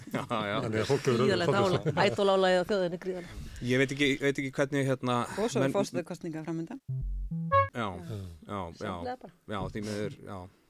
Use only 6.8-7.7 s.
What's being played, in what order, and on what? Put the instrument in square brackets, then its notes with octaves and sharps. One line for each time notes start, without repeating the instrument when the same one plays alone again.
[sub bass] C3
F#1
E3
[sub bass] G2 [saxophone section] C#5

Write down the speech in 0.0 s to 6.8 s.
Já, já. Þannig að fólk hefur... Gríðalegt ædólálaðið á þjóðinni gríðalegt. Ég veit ekki, veit ekki hvernig hérna Og svo er menn- fórstöðukostninga framöndan.